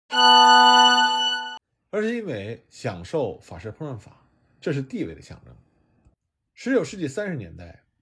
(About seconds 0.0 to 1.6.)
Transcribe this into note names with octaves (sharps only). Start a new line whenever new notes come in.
B3 A5 F#6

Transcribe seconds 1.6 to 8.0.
而是因为享受法式烹饪法。这是地位的象征。十九世纪三十年代，